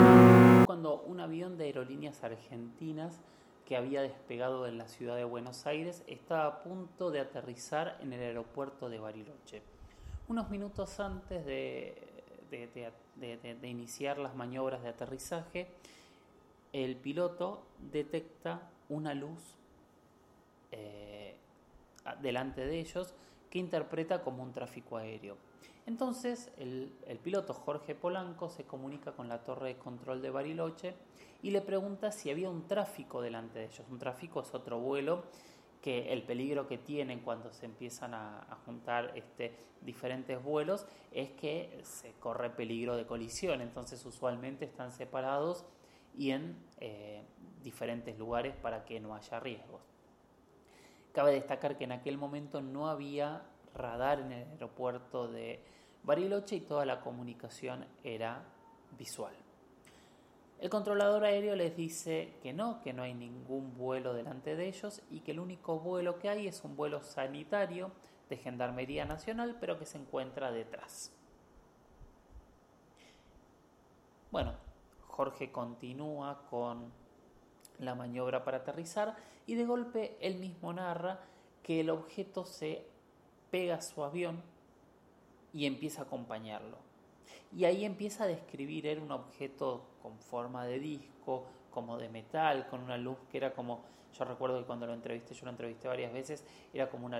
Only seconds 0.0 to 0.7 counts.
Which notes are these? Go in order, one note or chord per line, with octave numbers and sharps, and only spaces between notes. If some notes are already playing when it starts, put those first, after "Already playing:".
Already playing: A#2 F#3 B3